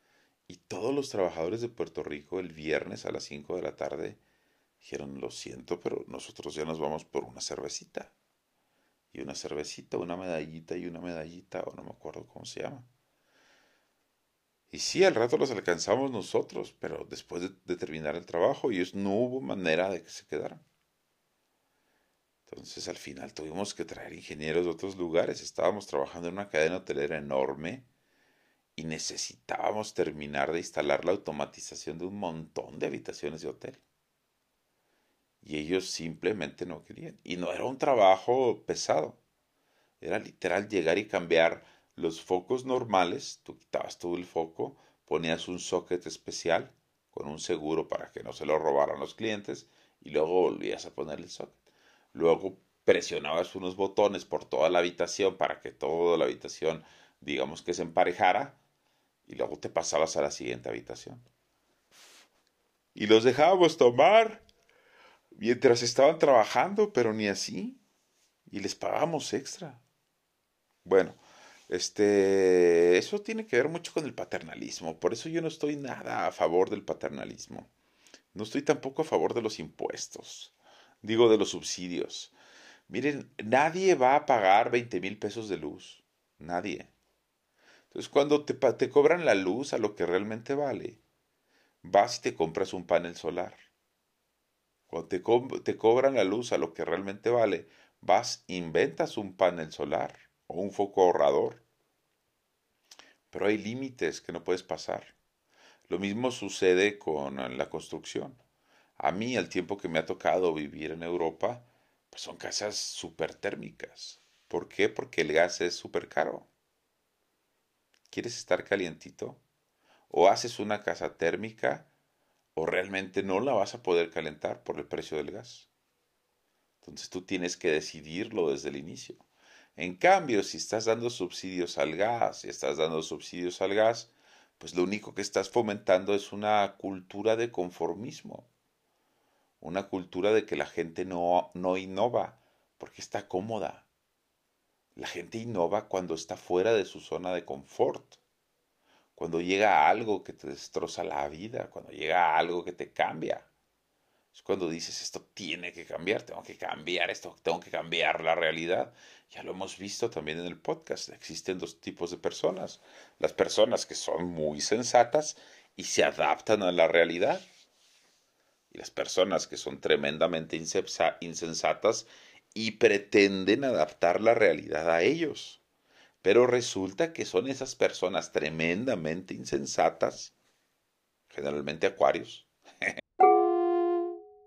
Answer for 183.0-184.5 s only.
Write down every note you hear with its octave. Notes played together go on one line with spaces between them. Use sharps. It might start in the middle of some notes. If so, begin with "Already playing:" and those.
F4 G#4 F#5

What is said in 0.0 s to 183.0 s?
Y todos los trabajadores de Puerto Rico el viernes a las 5 de la tarde dijeron, lo siento, pero nosotros ya nos vamos por una cervecita. Y una cervecita, una medallita y una medallita, o no me acuerdo cómo se llama. Y sí, al rato los alcanzamos nosotros, pero después de, terminar el trabajo, ellos no hubo manera de que se quedaran. Entonces al final tuvimos que traer ingenieros de otros lugares. Estábamos trabajando en una cadena hotelera enorme y necesitábamos terminar de instalar la automatización de un montón de habitaciones de hotel. Y ellos simplemente no querían. Y no era un trabajo pesado. Era literal llegar y cambiar los focos normales. Tú quitabas todo el foco, ponías un socket especial con un seguro para que no se lo robaran los clientes y luego volvías a poner el socket. Luego presionabas unos botones por toda la habitación para que toda la habitación, digamos que se emparejara, y luego te pasabas a la siguiente habitación. Y los dejábamos tomar mientras estaban trabajando, pero ni así. Y les pagábamos extra. Bueno, este, eso tiene que ver mucho con el paternalismo. Por eso yo no estoy nada a favor del paternalismo. No estoy tampoco a favor de los impuestos digo de los subsidios. Miren, nadie va a pagar 20 mil pesos de luz. Nadie. Entonces, cuando te, te cobran la luz a lo que realmente vale, vas y te compras un panel solar. Cuando te, cobran la luz a lo que realmente vale, vas, inventas un panel solar o un foco ahorrador. Pero hay límites que no puedes pasar. Lo mismo sucede con la construcción. A mí, el tiempo que me ha tocado vivir en Europa, pues son casas súper térmicas. ¿Por qué? Porque el gas es súper caro. ¿Quieres estar calientito? O haces una casa térmica o realmente no la vas a poder calentar por el precio del gas. Entonces tú tienes que decidirlo desde el inicio. En cambio, si estás dando subsidios al gas, y estás dando subsidios al gas, pues lo único que estás fomentando es una cultura de conformismo una cultura de que la gente no, no innova porque está cómoda. La gente innova cuando está fuera de su zona de confort, cuando llega algo que te destroza la vida, cuando llega algo que te cambia. Es cuando dices, esto tiene que cambiar, tengo que cambiar esto, tengo que cambiar la realidad. Ya lo hemos visto también en el podcast. Existen dos tipos de personas. Las personas que son muy sensatas y se adaptan a la realidad y las personas que son tremendamente insensatas y pretenden adaptar la realidad a ellos. Pero resulta que son esas personas tremendamente insensatas, generalmente acuarios,